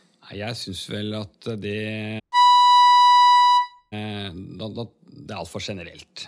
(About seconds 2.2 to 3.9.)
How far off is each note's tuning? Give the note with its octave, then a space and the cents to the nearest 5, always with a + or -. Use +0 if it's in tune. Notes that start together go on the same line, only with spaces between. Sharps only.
B5 -10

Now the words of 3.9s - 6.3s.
det er altfor generelt.